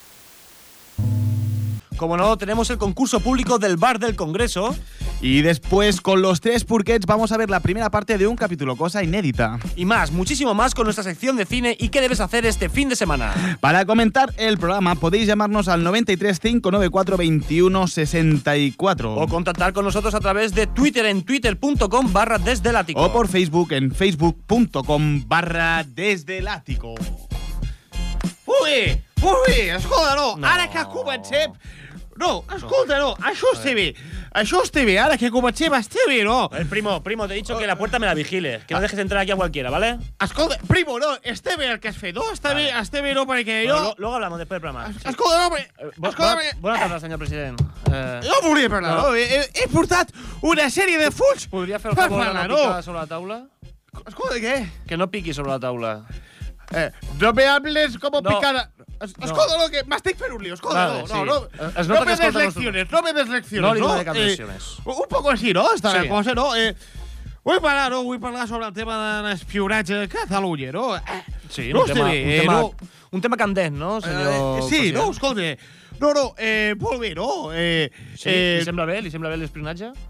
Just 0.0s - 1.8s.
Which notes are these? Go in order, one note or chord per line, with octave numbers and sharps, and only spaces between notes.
G#2 B2